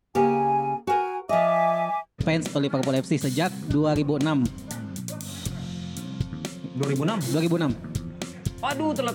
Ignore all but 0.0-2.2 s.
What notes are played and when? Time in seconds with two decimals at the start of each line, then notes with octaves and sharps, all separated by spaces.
0.15 C#3 A#3 G4 G#5
0.87 F#4 A#4 G#5
1.29 F3 D#5 E5 G#5 D6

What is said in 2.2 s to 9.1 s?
fans Liverpool FC sejak 2006. 2006. 2006. Waduh telat